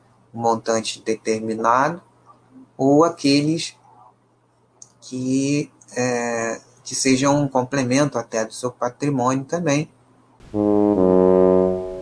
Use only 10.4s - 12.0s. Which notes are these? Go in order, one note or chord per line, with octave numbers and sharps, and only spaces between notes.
G#2
F#2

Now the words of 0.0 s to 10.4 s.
montante determinado, ou aqueles que, é, que sejam um complemento até do seu patrimônio também,